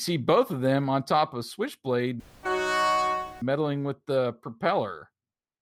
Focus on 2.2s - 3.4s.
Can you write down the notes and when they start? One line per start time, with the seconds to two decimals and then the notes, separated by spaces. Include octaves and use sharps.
2.44 F#3 D#4 F#4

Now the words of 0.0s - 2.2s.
see both of them on top of Switchblade